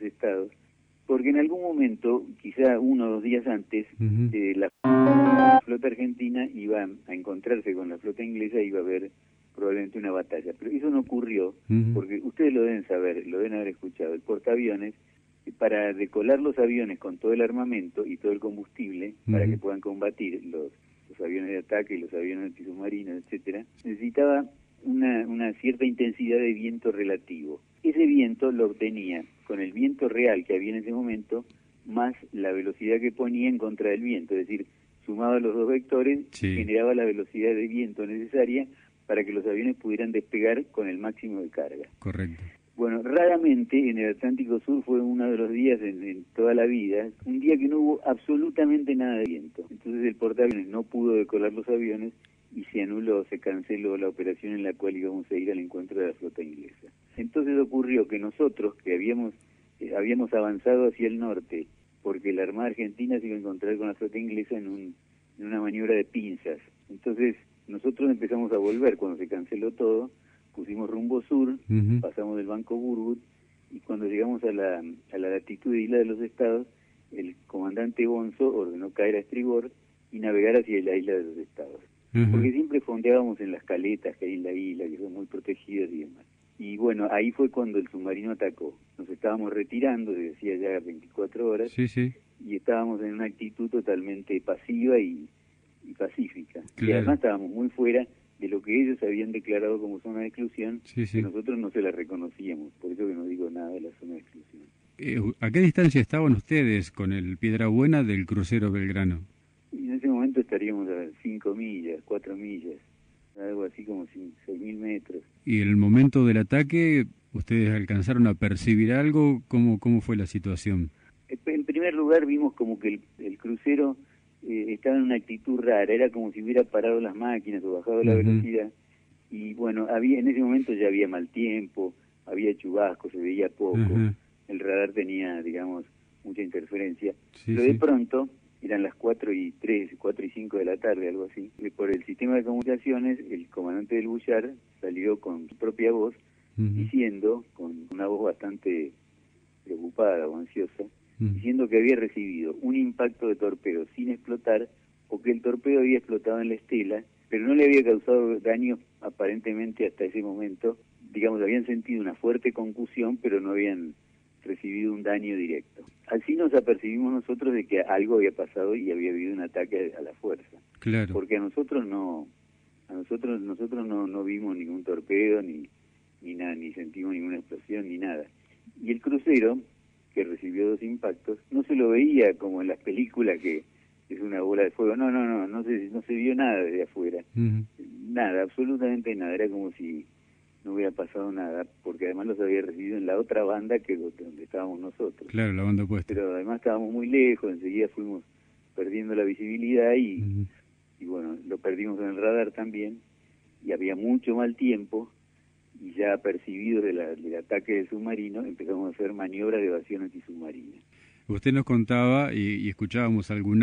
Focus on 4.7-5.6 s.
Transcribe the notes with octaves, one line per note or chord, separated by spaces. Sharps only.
C3
C#4
C4
G5